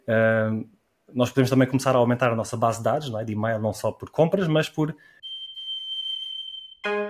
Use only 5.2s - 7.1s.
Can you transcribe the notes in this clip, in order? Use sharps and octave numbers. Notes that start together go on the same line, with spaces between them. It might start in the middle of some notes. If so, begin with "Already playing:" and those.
G7
G7
G#3 G#5 C6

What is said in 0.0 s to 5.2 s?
um, nós podemos também começar a aumentar a nossa base de dados, não é? de e-mail, não só por compras, mas por